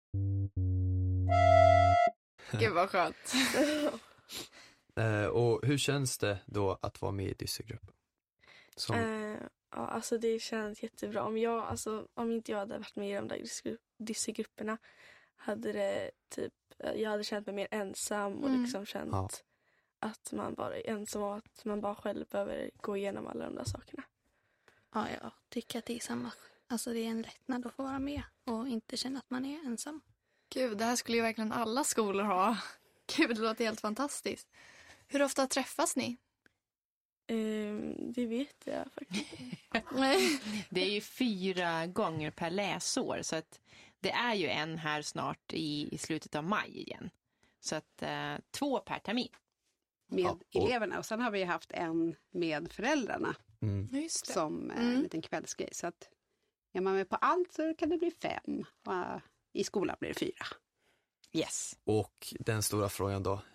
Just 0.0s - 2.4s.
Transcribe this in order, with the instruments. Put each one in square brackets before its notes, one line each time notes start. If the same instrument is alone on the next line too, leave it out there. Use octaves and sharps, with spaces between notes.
[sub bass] G2
F#2
[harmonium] E5 F5